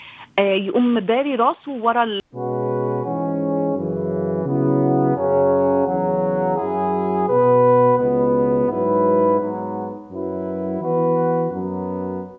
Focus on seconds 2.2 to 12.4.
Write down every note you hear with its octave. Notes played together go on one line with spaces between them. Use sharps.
B2 G#3 C#4 F#4 B4
G#2 E3 G#3 C#4
F#2 C#3 E3
C#3 F#3 B3 E4
F#2 C#3 F#3 C#4
E2 C#3 F#3
F#2 F#3 E4 G#4
B2 B3 F#4 B4
C#2 B2 B3
G#2 F#3 E4 B4
G#2 F#3 B3
F#2 F#3 E4 B4
E3 B3 F#4 B4
F#2 F#3 B3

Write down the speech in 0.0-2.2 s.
آه يقوم داري راسه ورا